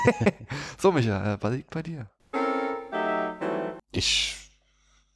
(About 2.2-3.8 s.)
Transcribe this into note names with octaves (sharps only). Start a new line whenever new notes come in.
C4 C#4 E4 A4 A#4
F#3 A3 D#4 G4 E5
D#3 E3 F#3 G3 A3 C4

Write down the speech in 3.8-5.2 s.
Ich